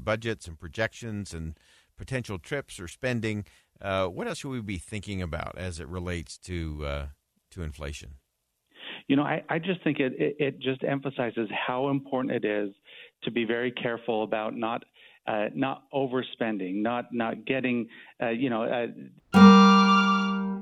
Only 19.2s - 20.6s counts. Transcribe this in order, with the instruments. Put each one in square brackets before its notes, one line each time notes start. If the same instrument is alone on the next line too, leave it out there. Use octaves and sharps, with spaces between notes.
[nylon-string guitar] G3 A#3 [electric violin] D6 F6